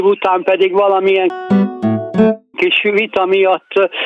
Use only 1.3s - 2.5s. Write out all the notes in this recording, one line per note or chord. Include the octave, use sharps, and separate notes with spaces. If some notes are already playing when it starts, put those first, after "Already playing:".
Already playing: F#4
G3 B3
A2
F#3 A3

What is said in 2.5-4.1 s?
kis vita miatt